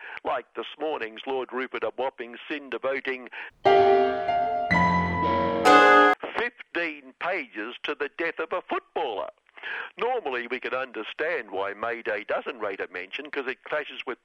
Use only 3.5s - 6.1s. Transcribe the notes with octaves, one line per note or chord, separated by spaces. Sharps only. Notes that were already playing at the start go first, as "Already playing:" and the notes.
G4 A4 D#5 F5
F5
F2 F3 A3 B5 B6
E4 A#4 C#5
D4 G#4 C5 F#5